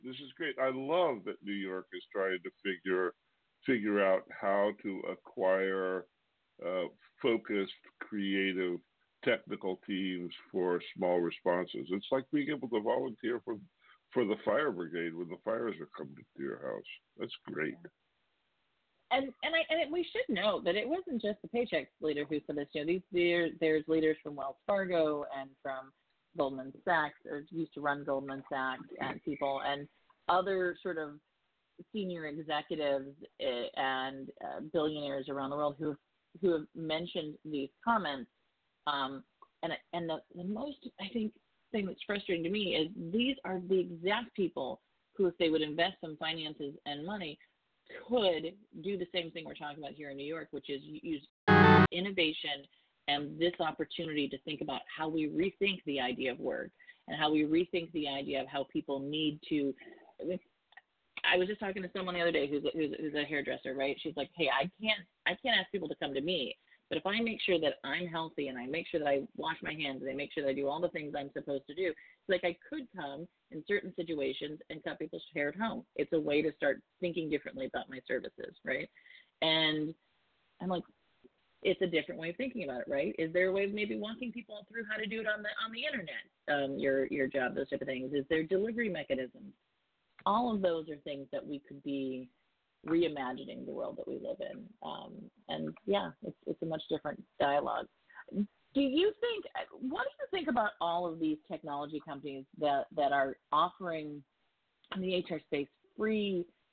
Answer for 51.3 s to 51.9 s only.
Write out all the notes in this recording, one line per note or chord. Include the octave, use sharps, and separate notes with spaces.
G2 D#3 F#3 G#4
A4